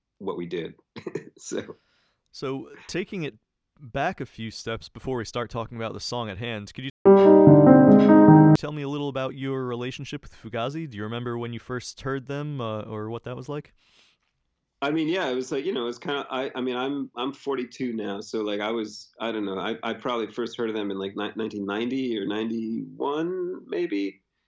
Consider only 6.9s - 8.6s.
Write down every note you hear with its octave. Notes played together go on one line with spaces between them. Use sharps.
G3
D#4
D3
C4
G#3
D#4
D#3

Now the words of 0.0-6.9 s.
what we did. so, so taking it back a few steps before we start talking about the song at hand, could you